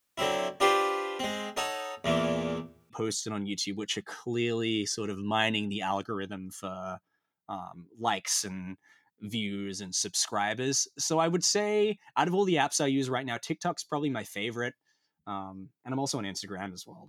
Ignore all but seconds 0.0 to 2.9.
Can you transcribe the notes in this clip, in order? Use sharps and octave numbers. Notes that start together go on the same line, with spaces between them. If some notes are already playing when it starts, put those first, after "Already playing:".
D3 F#3 C4 E4
D4 F4 G4 B4 C5
G#3 C4
D#4 A4 C#5 F#5
E2 A#2 E3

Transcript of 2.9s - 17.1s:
posted on YouTube, which are clearly sort of mining the algorithm for um, likes and views and subscribers. So I would say, out of all the apps I use right now, TikTok's probably my favorite. Um, and I'm also on Instagram as well.